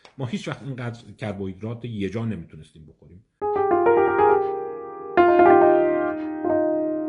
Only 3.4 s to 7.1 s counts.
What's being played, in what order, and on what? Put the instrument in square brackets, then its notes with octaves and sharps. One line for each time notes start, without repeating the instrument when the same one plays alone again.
[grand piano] G#4
G4
F4
A#4
G4
G4
G#4
G4
F4
D#4
F4
G4
F4
D#4
F4
D#4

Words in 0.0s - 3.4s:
ما هیچ وقت اینقدر کربوهیدرات یه جا نمی‌تونستیم بخوریم.